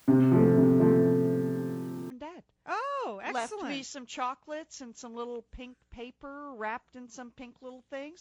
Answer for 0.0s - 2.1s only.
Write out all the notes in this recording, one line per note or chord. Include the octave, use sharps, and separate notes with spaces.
C3
F3 A3
C3
F3 A3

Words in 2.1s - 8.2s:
and dad. Oh, excellent. Left me some chocolates and some little pink paper wrapped in some pink little things.